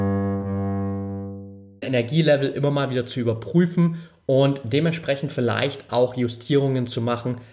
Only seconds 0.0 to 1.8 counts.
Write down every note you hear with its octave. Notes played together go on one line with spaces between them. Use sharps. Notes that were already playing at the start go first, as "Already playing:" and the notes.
Already playing: G2
G2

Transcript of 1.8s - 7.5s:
Energielevel immer mal wieder zu überprüfen und dementsprechend vielleicht auch Justierungen zu machen,